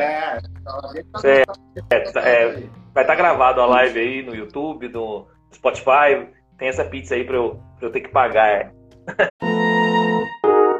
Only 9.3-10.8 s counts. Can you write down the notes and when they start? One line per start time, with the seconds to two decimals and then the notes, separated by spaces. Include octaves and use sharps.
9.42 F3 A3 B3 A#5
10.44 D#4 F#4 G#4 A#4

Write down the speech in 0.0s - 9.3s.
É, é, é, é vai estar tá gravado a live aí no YouTube, no Spotify. Tem essa pizza aí para eu, eu ter que pagar.